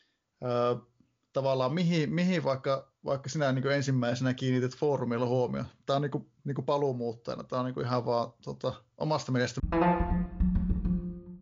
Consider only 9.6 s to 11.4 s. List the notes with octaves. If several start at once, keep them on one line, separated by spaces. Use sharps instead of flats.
D#3
E3
F3
E3
F3
F#3
F#3
F#3
F3